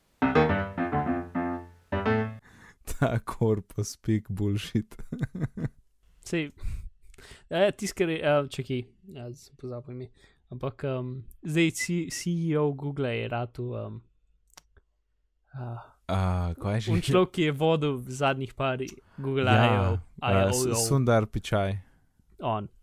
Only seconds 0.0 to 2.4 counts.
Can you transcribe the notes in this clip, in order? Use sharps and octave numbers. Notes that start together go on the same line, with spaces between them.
C2 C3
D#2 D#3
G2 G3
F2 F3
D2 D3
F2 F3
F2 F3
G2 G3
A2 A3